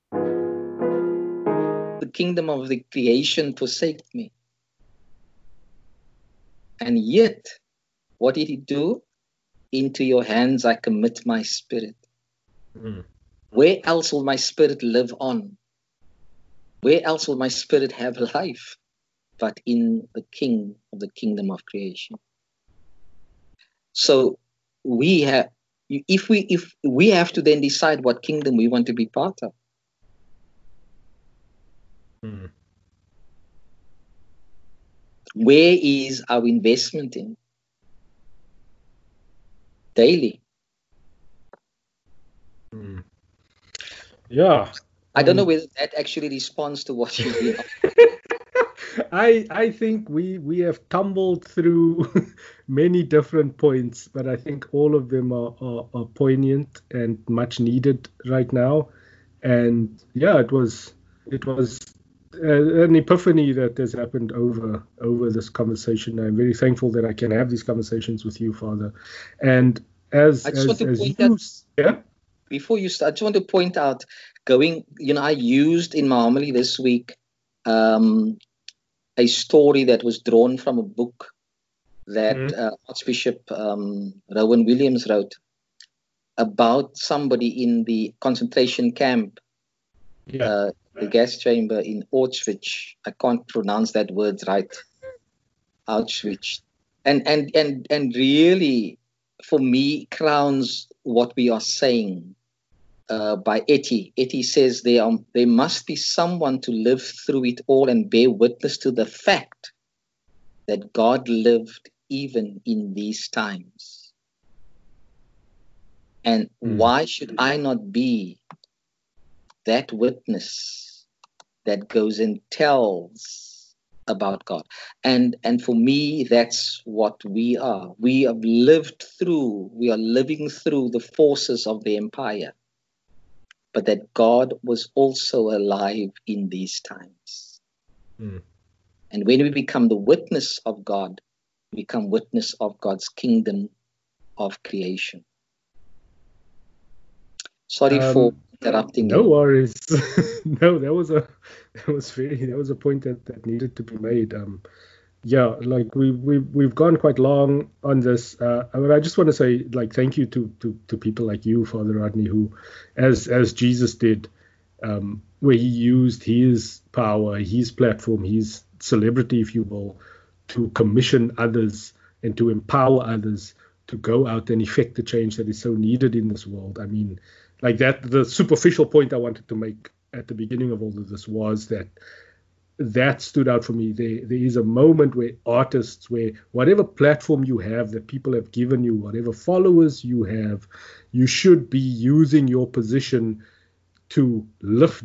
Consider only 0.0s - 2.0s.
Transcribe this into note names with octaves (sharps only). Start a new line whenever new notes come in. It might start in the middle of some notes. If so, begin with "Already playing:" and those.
G#2 F3 G#3 B3 F4
F3 G#3 B3 F4 B4
D#3 G#3 D#4 G#4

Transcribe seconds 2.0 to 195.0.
the kingdom of the creation forsake me? And yet, what did he do? Into your hands I commit my spirit. Mm. Where else will my spirit live on where else will my spirit have life but in the King of the kingdom of creation? So we have if we if we have to then decide what kingdom we want to be part of. Hmm. Where is our investment in? Daily. Hmm. Yeah, I don't know um, whether that actually responds to what you. I I think we we have tumbled through many different points, but I think all of them are, are, are poignant and much needed right now. And yeah, it was it was uh, an epiphany that has happened over over this conversation. I'm very thankful that I can have these conversations with you, Father. And as I just as, want to point you, out, yeah. Before you start, I just want to point out going, you know, I used in my homily this week um, a story that was drawn from a book that mm-hmm. uh, Archbishop um, Rowan Williams wrote about somebody in the concentration camp, yeah. uh, the gas chamber in Auschwitz. I can't pronounce that word right. Auschwitz. And, and, and, and really, for me, crowns what we are saying uh, by Etty. Etty says there, um, there must be someone to live through it all and bear witness to the fact that God lived even in these times. And mm. why should I not be that witness that goes and tells about God? And and for me, that's what we are. We have lived through, we are living through the forces of the empire but that God was also alive in these times. Mm. And when we become the witness of God, we become witness of God's kingdom of creation. Sorry um, for interrupting. No you. worries. no, that was a that was very that was a point that, that needed to be made. Um, yeah, like we we we've gone quite long on this. Uh, I just want to say like thank you to to to people like you, Father Rodney, who, as as Jesus did, um, where he used his power, his platform, his celebrity, if you will, to commission others and to empower others to go out and effect the change that is so needed in this world. I mean, like that. The superficial point I wanted to make at the beginning of all of this was that that stood out for me. There, there is a moment where artists, where whatever platform you have that people have given you, whatever followers you have, you should be using your position to lift